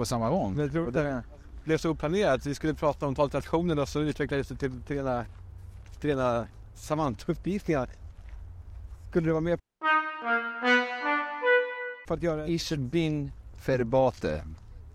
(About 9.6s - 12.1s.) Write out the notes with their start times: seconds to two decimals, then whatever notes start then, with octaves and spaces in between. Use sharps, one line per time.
9.82 D#4
10.22 A#3
10.62 B3
11.02 D4
11.41 B4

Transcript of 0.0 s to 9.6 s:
på samma gång. Men tror det, blev så oplanerat. Vi skulle prata om talet nationen och så utvecklades det till, till rena, till rena. Skulle du vara med